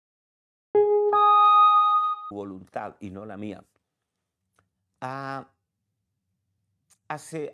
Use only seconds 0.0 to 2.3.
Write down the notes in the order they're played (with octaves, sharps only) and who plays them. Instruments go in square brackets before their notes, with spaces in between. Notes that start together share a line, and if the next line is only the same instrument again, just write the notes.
[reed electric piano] G#4
[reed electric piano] G#5 [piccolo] D#6